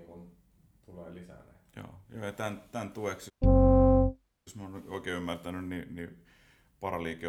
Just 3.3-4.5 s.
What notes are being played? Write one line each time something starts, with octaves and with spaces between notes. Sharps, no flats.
F#1 C4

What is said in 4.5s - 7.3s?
jos olen oikein ymmärtänyt, niin, niin Paraliike